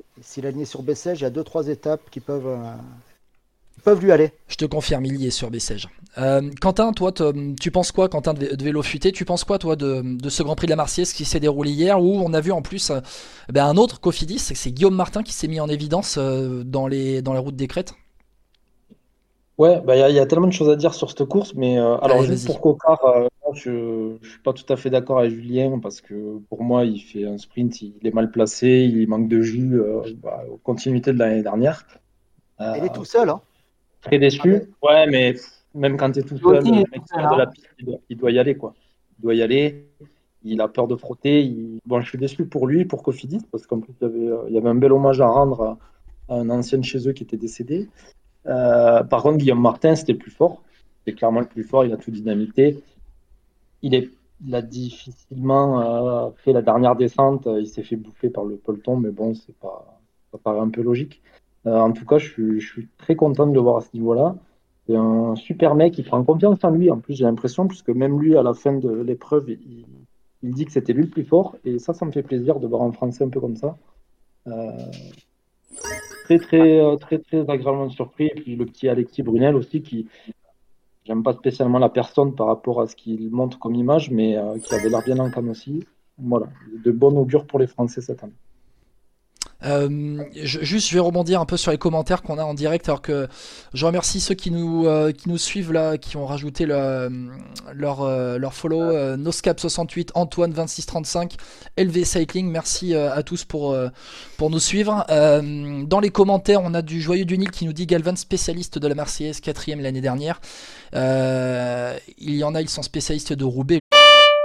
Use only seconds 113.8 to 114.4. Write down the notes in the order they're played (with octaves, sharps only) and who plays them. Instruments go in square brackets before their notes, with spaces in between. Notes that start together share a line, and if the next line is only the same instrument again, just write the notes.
[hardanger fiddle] D5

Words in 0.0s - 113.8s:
s'il est aligné sur Bessèges, il y a deux trois étapes qui peuvent, euh, peuvent lui aller. Je te confirme, il y est sur Bessèges. Quentin, toi, tu penses quoi, Quentin de, vélo futé? Tu penses quoi, toi, de, ce Grand Prix de la Marseillaise qui s'est déroulé hier, où on a vu en plus ben, un autre Cofidis, c'est Guillaume Martin qui s'est mis en évidence dans les dans les routes des crêtes? Ouais, bah, il y, a tellement de choses à dire sur cette course, mais euh, alors juste pour Cocard, euh, je, ne suis pas tout à fait d'accord avec Julien parce que pour moi, il fait un sprint, il est mal placé, il manque de jus, euh, bah, continuité de l'année dernière. il est tout seul, hein Très déçu. Ouais, mais même quand tu es tout seul, le mec de la piste, il doit, y aller, quoi. Il doit y aller. Il a peur de frotter. Bon, je suis déçu pour lui, pour Cofidis, parce qu'en plus, il y, avait, il y, avait, un bel hommage à rendre à, un ancien chez eux qui était décédé. Euh, par contre, Guillaume Martin, c'était plus fort. C'était clairement le plus fort. Il a tout dynamité. Il, est, a difficilement euh, fait la dernière descente. Il s'est fait bouffer par le peloton, mais bon, c'est pas, ça paraît un peu logique. Euh, en tout cas, je suis, je suis, très content de le voir à ce niveau-là. C'est un super mec, il prend confiance en lui. En plus, j'ai l'impression, puisque même lui, à la fin de l'épreuve, il, il, dit que c'était lui le plus fort. Et ça, ça me fait plaisir de voir un Français un peu comme ça. Très, très, euh, très, très agréablement surpris. Et puis le petit Alexis Brunel aussi, qui, j'aime pas spécialement la personne par rapport à ce qu'il montre comme image, mais euh, qui avait l'air bien en aussi. Voilà, de bon augure pour les Français cette année. Euh, je, juste, je vais rebondir un peu sur les commentaires qu'on a en direct, alors que je remercie ceux qui nous euh, qui nous suivent là, qui ont rajouté le, leur euh, leur follow. Euh, Noscap68, Antoine 2635, LV Cycling. Merci à tous pour pour nous suivre. dans les commentaires, on a du joyeux du Nil qui nous dit Galvan spécialiste de la Marseillaise, quatrième l'année dernière. Il y en a, ils sont spécialistes de Roubaix.